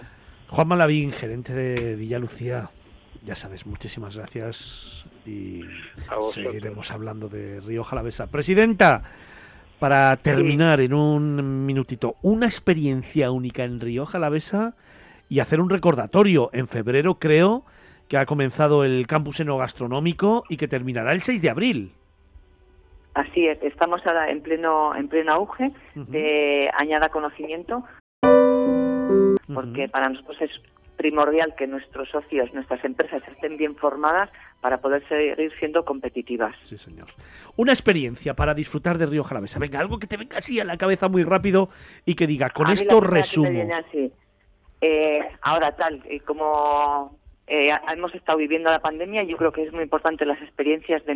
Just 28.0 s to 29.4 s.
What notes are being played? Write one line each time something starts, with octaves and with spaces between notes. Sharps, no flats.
C4 B4 D5
C4
G3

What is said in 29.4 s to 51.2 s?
porque para nosotros es primordial que nuestros socios, nuestras empresas estén bien formadas para poder seguir siendo competitivas. Sí, señor. Una experiencia para disfrutar de Río Jalavesa. Venga, algo que te venga así a la cabeza muy rápido y que diga, con esto resumo. Eh, ahora tal, y como eh, hemos estado viviendo la pandemia, yo creo que es muy importante las experiencias de